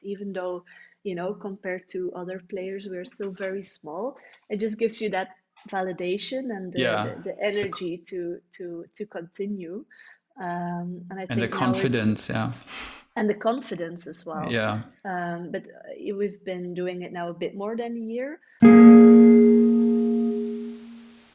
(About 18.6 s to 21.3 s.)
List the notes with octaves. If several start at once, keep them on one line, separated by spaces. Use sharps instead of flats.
A#3 G#4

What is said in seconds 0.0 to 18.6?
even though you know compared to other players we're still very small it just gives you that validation and the, Yeah. the, the energy to to to continue um, and I and the think now it- confidence, yeah. and the confidence as well Yeah. um, but uh, we've been doing it now a bit more than a year.